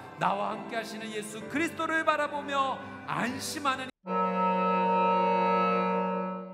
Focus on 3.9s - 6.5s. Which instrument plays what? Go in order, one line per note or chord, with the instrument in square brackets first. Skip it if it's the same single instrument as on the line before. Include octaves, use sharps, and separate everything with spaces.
[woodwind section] A#2 F3 F#3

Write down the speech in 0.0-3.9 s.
나와 함께 하시는 예수 그리스도를 바라보며 안심하는